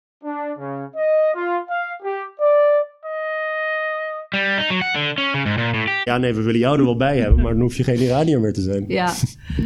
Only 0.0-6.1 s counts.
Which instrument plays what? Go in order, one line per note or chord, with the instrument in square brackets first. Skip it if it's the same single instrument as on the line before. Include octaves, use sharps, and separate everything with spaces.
[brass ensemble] D4
C#3
D#5
F4
F5
G4
D5
[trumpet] D#5
[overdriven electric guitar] G3
D#4
F#3
F#5
D3
C#4
C#3
G#2
A#2
A2
G4